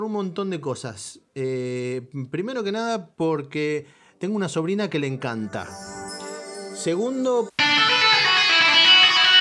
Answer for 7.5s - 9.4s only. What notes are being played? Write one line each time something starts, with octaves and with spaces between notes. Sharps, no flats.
D4
A4
B4
A4
G#4
F#4
G#4
E4
E4
D4
E4
F#4
G#4
F#4
E4
F#4